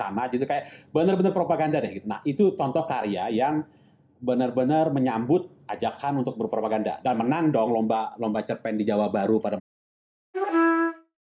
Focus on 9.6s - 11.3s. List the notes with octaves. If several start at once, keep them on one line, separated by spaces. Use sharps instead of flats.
F#4
G4
G#5
E4